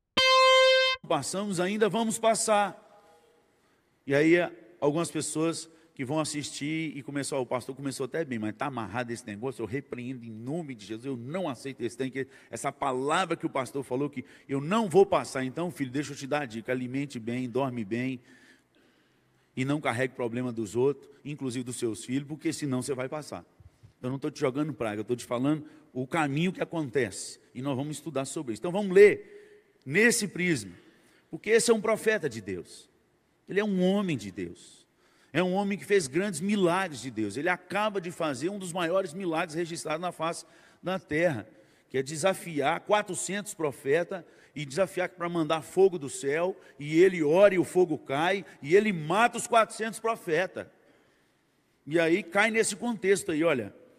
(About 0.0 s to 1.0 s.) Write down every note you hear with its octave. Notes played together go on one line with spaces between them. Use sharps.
C5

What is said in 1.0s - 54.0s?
passamos, ainda vamos passar. E aí algumas pessoas que vão assistir e começou, o pastor começou até bem, mas está amarrado esse negócio, eu repreendo em nome de Jesus, eu não aceito esse tem que essa palavra que o pastor falou que eu não vou passar. Então, filho, deixa eu te dar a dica, alimente bem, dorme bem e não carregue problema dos outros, inclusive dos seus filhos, porque senão você vai passar. Eu não estou te jogando praga, eu estou te falando o caminho que acontece. E nós vamos estudar sobre isso. Então vamos ler nesse prisma, porque esse é um profeta de Deus. Ele é um homem de Deus. É um homem que fez grandes milagres de Deus. Ele acaba de fazer um dos maiores milagres registrados na face da terra, que é desafiar 400 profetas e desafiar para mandar fogo do céu, e ele ora e o fogo cai, e ele mata os 400 profetas. E aí cai nesse contexto aí, olha.